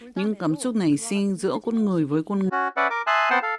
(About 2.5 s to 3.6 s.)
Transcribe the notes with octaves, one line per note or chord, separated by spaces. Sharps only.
C#4 F#4
C#4 B4 D5 E5 F#5
A#4 D6
E5 G#5 A5 C6 D#6 F#6
B3 C4 F#5 G5 A5 C6
A4 F5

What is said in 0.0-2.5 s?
những cảm xúc nảy sinh giữa con người với con